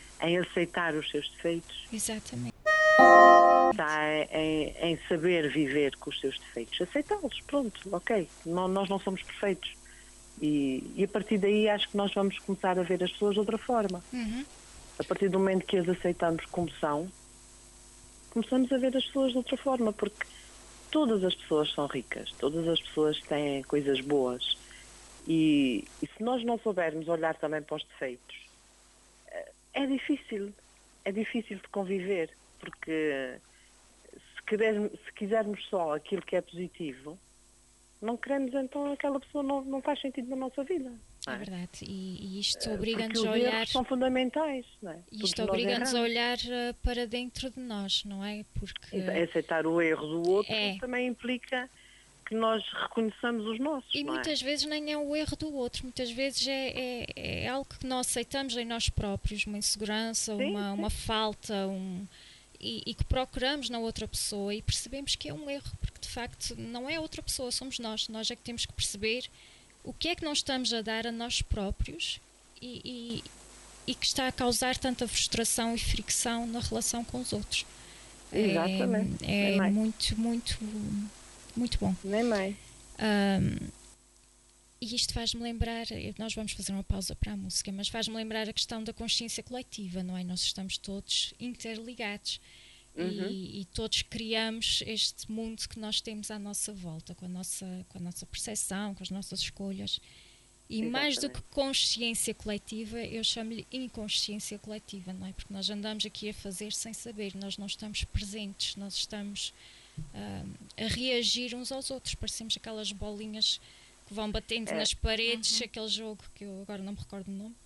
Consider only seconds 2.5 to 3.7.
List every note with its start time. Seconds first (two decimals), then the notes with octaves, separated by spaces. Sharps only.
2.66 D#5
2.99 C4 F4